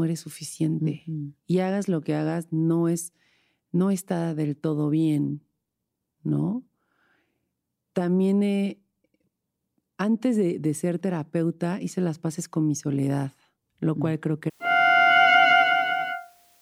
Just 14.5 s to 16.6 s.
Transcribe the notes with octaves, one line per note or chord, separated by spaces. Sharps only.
F5 F#5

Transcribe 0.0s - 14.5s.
eres suficiente. Y hagas lo que hagas, no es, no está del todo bien, ¿no? También he, antes de, ser terapeuta hice las paces con mi soledad, lo mm. cual creo que